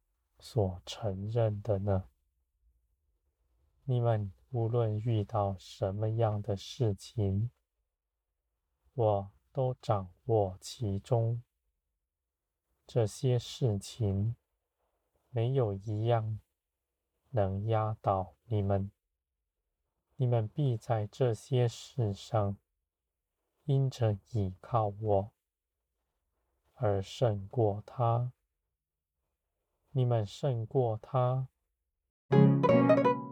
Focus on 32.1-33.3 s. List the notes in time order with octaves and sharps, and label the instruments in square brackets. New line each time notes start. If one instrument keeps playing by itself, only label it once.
[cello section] C#3 F3 G#3 [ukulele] G#4
[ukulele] B4
[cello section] B2 A#3 C#4 [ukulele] C#5
[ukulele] D#5
C#5
B4